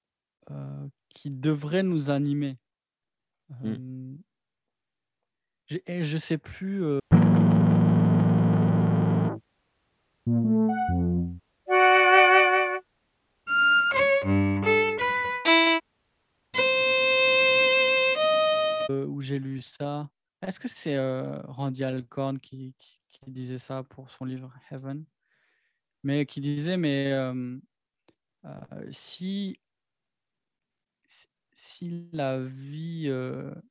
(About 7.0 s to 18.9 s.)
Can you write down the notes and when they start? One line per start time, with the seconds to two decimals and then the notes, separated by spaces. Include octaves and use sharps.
7.12 A2 E3 F#3 A#3
10.26 A#2
10.44 A3
10.69 F#5
10.88 F2
11.68 F#4 D5 F#5
13.48 F6
13.94 C#5
14.25 G2
14.63 A4
14.99 B4
15.44 E4
16.55 C5
18.18 D#5